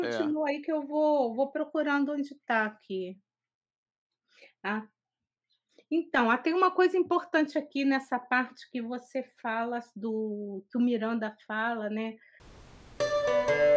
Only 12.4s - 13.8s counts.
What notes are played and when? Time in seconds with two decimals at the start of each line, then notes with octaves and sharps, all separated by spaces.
13.00 D5
13.27 B3
13.48 D3